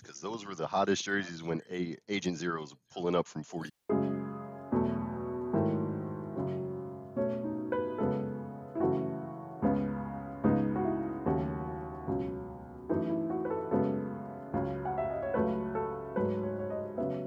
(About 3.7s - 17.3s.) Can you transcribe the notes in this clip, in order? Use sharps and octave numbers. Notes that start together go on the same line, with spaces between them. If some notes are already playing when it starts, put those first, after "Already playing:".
F#2 C#3 G#3 G#4
E2 B2 F#3 A3
G#2 D#3 F#3 A3 E4
F#2 C#3 F#3
B2 A3 C#4
D#4
B4
F#2 C#3 G#3 B3 A4
E4
F#2 C#3 E3 A3 F#4
C#2 C#3 G#3 B3
C#2 C#3 G#3 B3 D#4
F#4
E4
D#2 C#3 F#3 A3 F#4
C#2 B2 F#3
F#2 E3 A3 D#4
E4
F#4
B4
A4
F#2 C#3 G#3 B3 A4
C#2 C#3 F#3
F#5
E5
D#5
C#5
C#2 C#3 F#3 A3 B4
A4
G#2 F#3 A3 B4
C#5
C#5
D#5
C#3 F#3 B3 E5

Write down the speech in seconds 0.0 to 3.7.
Because those were the hottest jerseys when a Agent Zero was pulling up from 40